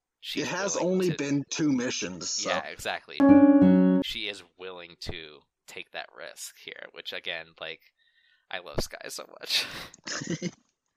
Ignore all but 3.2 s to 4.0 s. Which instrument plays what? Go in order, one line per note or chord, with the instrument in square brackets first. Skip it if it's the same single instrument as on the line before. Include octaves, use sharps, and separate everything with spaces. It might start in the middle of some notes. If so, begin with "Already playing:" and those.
Already playing: [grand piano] C#4
[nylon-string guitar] D4
F#3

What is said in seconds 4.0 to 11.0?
She is willing to take that risk here, which again, like, I love Skye so much.